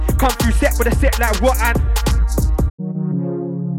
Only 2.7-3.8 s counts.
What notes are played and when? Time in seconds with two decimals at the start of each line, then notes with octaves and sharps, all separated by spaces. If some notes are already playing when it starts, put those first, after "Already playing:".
2.78 D#3 F#3
2.94 D#3 F#3
3.11 C#3 F3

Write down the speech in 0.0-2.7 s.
Come through set with a set like what and